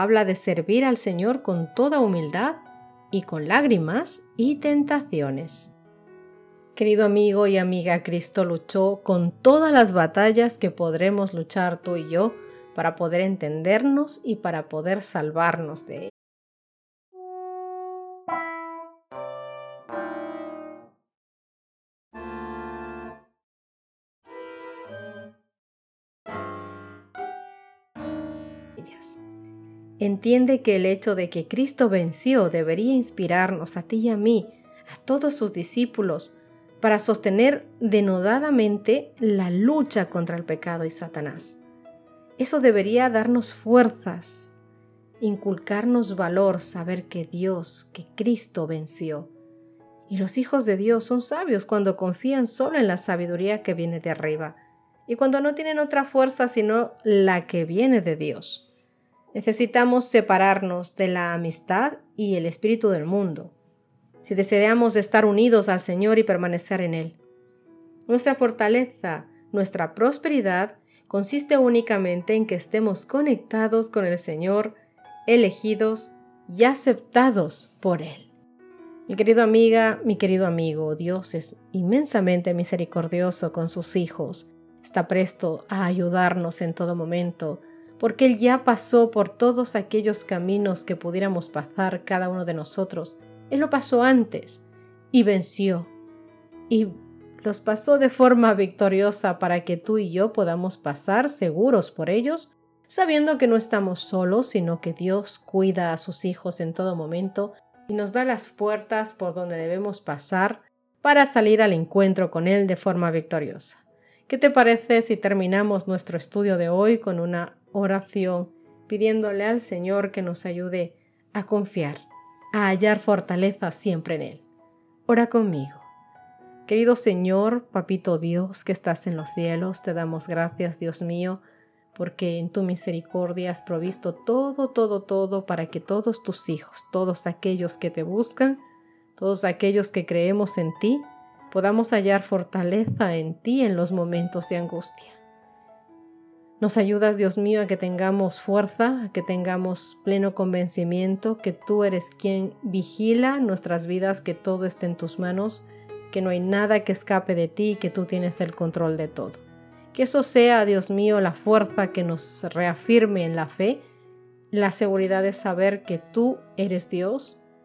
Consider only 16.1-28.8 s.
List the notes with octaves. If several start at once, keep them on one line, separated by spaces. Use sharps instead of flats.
F#4
E4
C3 D5
A#2 G3 D#4 E4
D2 A3 A#3 F4 A5
E4 G4 A#4 B4
A2 G#3 D5 G6
G2 F3 G#3 E5
G4 F#5
D#2 G#2 D4